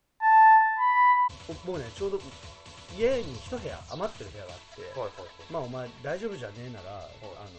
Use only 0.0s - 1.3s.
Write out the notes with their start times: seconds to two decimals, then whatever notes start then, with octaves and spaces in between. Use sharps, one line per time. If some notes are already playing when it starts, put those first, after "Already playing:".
0.22 A5
0.79 B5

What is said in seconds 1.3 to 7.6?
僕ねちょうど家に一部屋余ってる部屋があって、はいはいまあお前大丈夫じゃねえなら、あの